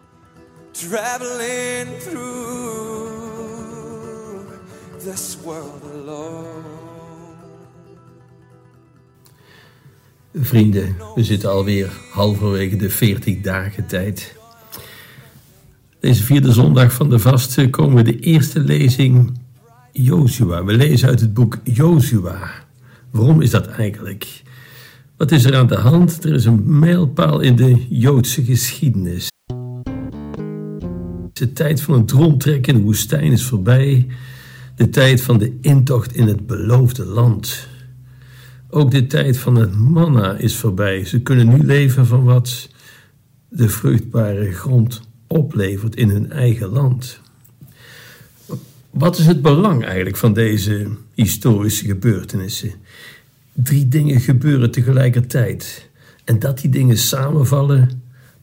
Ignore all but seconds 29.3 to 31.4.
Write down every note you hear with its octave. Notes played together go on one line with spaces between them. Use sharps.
B2
E1 D2 A2 C4
D2 A3
D#3 G#3
G#1 F2 B2 F3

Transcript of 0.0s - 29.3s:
traveling through this world alone. Vrienden, we zitten alweer halverwege de 40 dagen tijd. Deze vierde zondag van de vaste komen we de eerste lezing Jozua. We lezen uit het boek Jozua. Waarom is dat eigenlijk? Wat is er aan de hand? Er is een mijlpaal in de Joodse geschiedenis.